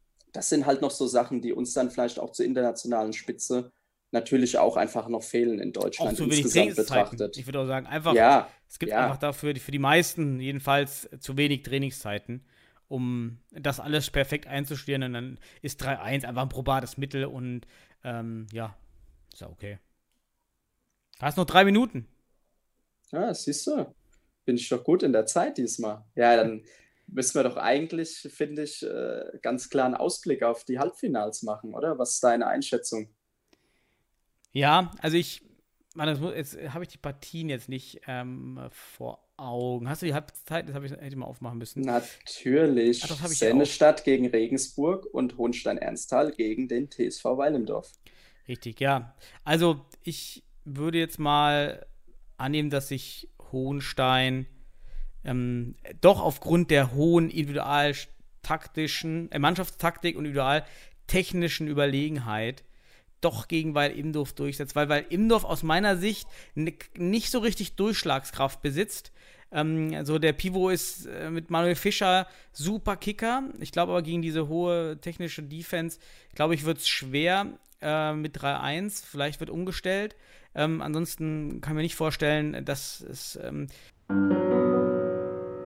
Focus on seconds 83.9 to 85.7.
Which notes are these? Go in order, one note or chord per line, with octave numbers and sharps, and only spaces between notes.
G2
F#3
B3
B3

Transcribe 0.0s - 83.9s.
das sind halt noch so Sachen, die uns dann vielleicht auch zur internationalen Spitze natürlich auch einfach noch fehlen in Deutschland auch zu wenig insgesamt betrachtet. Ich würde auch sagen, einfach, ja, es gibt ja. einfach dafür, für die meisten jedenfalls zu wenig Trainingszeiten, um das alles perfekt einzustudieren. Und dann ist 3-1 einfach ein probates Mittel und ähm, ja, ist ja okay. Hast noch drei Minuten. Ja, siehst du. Bin ich doch gut in der Zeit diesmal. Ja, dann müssen wir doch eigentlich, finde ich, äh, ganz klar einen Ausblick auf die Halbfinals machen, oder? Was ist deine Einschätzung? Ja, also ich, man, jetzt habe ich die Partien jetzt nicht ähm, vor Augen. Hast du die Halbzeit? Das habe ich, hätte ich mal aufmachen müssen. Natürlich. Ach, Sennestadt gegen Regensburg und Hohenstein-Ernsthal gegen den TSV Weilendorf. Richtig, ja. Also ich würde jetzt mal annehmen, dass sich Hohenstein ähm, doch aufgrund der hohen individualtaktischen, äh, Mannschaftstaktik und individualtechnischen Überlegenheit doch gegen Weil Imdorf durchsetzt, weil Weil Imdorf aus meiner Sicht nicht so richtig Durchschlagskraft besitzt. Ähm, also der Pivo ist äh, mit Manuel Fischer super Kicker. Ich glaube aber gegen diese hohe technische Defense, glaube ich, wird es schwer äh, mit 3-1. Vielleicht wird umgestellt. Ähm, ansonsten kann ich mir nicht vorstellen, dass es ähm,